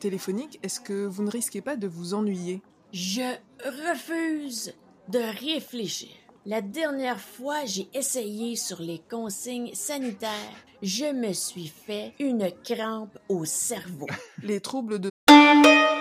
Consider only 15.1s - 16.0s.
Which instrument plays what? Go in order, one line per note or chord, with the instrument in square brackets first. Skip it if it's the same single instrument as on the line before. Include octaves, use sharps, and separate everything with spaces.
[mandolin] D4
D#5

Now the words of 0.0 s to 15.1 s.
téléphonique, est-ce que vous ne risquez pas de vous ennuyer? Je refuse de réfléchir. La dernière fois, j'ai essayé sur les consignes sanitaires. Je me suis fait une crampe au cerveau. Les troubles de